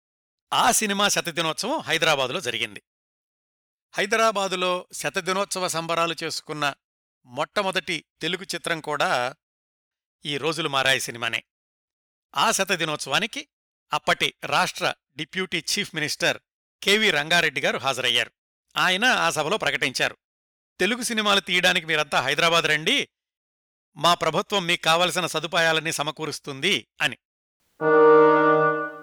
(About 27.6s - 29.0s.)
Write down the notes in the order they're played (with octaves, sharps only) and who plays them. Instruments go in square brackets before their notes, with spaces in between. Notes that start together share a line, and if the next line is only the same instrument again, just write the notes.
[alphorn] D#3 [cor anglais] D4 [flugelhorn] A#4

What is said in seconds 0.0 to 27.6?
ఆ సినిమా శతదినోత్సవం హైదరాబాదులో జరిగింది. హైదరాబాదులో శతదినోత్సవ సంబరాలు చేసుకున్న మొట్టమొదటి తెలుగు చిత్రం కూడా ఈ రోజులు మారాయి సినిమానే. ఆ శతదినోత్సవానికి అప్పటి రాష్ట్ర deputy chief minister K V Ranga Reddy garu హాజరయ్యారు. ఆయన ఆ సభలో ప్రకటించారు. తెలుగు సినిమాలు తీయడానికి మీరంతా హైదరాబాద్ రండి మా ప్రభుత్వం మీకు కావలసిన సదుపాయాలన్నీ సమకూరుస్తుంది అని.